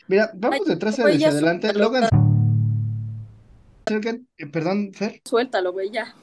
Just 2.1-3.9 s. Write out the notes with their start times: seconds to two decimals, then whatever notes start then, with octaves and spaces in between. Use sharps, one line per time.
2.12 A2 D3 F#3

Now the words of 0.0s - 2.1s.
Mira, vamos Ay, detrás güey, hacia ya adelante. suéltalo, Logan ya.